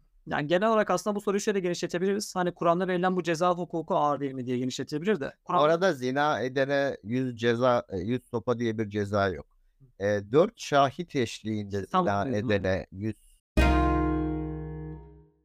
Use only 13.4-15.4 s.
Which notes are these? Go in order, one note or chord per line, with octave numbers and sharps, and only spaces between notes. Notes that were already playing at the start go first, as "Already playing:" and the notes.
C2 D#3 D#4 F4 G#4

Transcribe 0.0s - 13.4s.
Yani genel olarak aslında bu soruyu şöyle genişletebiliriz. Hani Kur'an'da verilen bu ceza hukuku ağır değil mi diye genişletebilir de. Kur'an- Orada zina edene yüz ceza, e, yüz sopa diye bir ceza yok. E, dört şahit eşliğinde Tamam, zina evet, edene yüz